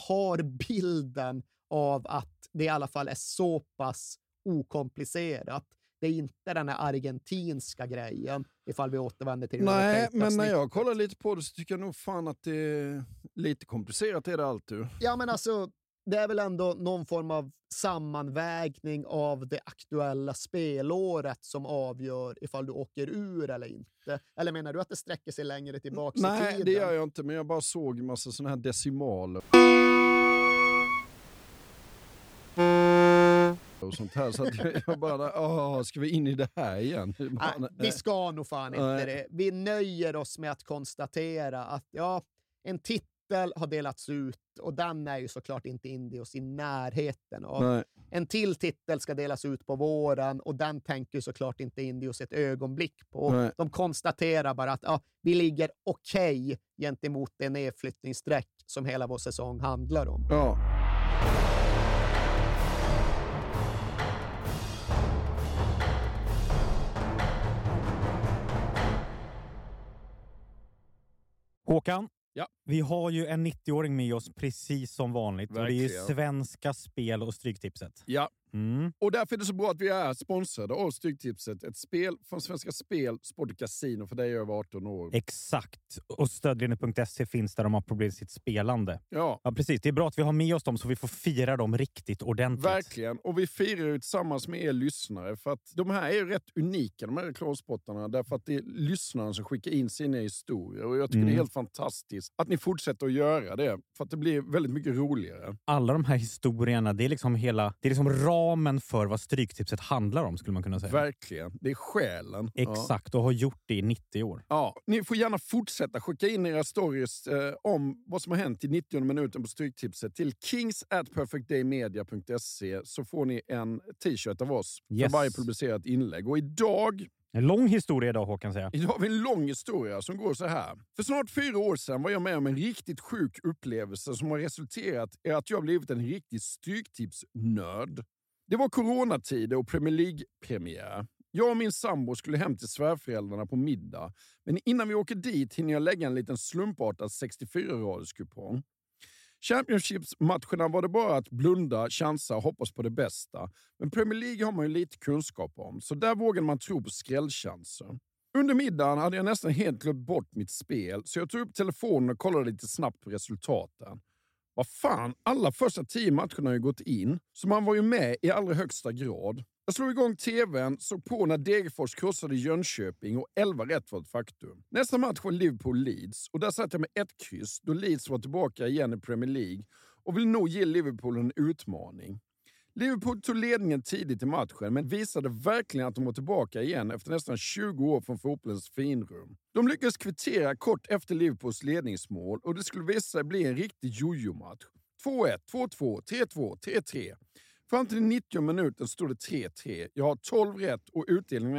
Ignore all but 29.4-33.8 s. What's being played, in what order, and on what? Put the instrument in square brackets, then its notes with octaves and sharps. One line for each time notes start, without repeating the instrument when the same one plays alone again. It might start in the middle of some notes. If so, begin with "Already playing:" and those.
[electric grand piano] B3 [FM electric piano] F4 [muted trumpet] C#6
[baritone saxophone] F3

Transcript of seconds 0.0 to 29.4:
har bilden av att det i alla fall är så pass okomplicerat. Det är inte den här argentinska grejen, ifall vi återvänder till det Nej, men när jag kollar lite på det så tycker jag nog fan att det är lite komplicerat är det alltid. Ja, men alltså, det är väl ändå någon form av sammanvägning av det aktuella spelåret som avgör ifall du åker ur eller inte. Eller menar du att det sträcker sig längre tillbaka i Nej, tiden? det gör jag inte, men jag bara såg massa sådana här decimaler